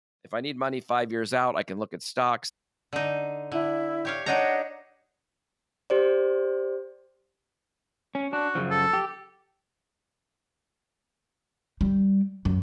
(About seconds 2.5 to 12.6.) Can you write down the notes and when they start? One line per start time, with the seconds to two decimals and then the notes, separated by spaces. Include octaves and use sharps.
2.93 D3 D#4
3.52 D3 E4
4.05 G4 C#5 F5
4.26 D4 D#4 C#5 D#5 F#5 A#5
5.90 G4 C5 D5
8.15 C#4
8.33 D4 F#4
8.55 F#2 C#3 F3
8.71 A4
8.93 G4
11.81 G3
12.45 F#2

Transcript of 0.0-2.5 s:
If I need money five years out, I can look at stocks.